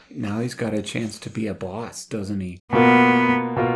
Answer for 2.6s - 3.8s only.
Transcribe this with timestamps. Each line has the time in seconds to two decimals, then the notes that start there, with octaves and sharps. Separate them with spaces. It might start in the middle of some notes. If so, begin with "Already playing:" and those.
2.73 B2 A#3 B3 F4 A#4
3.56 B2 A#3 F4 A#4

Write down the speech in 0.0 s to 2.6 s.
now he's got a chance to be a boss, doesn't he?